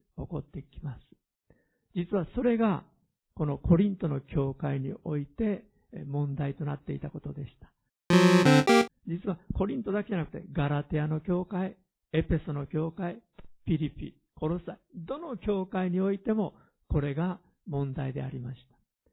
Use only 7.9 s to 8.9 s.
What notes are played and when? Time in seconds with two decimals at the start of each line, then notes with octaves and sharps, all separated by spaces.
8.10 F3 F#3
8.45 D3 C4
8.67 A#3 G4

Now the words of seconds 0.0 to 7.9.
起こってきます。実はそれが、このコリントの教会において問題となっていたことでした。